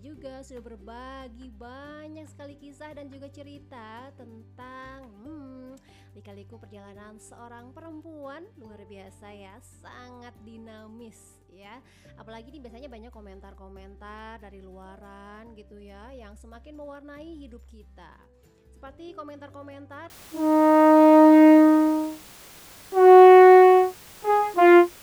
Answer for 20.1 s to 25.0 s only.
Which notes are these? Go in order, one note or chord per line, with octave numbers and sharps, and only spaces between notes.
D#4
F#4
G#4
F4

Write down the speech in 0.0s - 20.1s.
juga sudah berbagi banyak sekali kisah dan juga cerita Tentang hmm, Lika-liku perjalanan seorang perempuan luar biasa ya, sangat dinamis ya. Apalagi nih biasanya banyak komentar-komentar dari luaran gitu ya yang semakin mewarnai hidup kita. Seperti komentar-komentar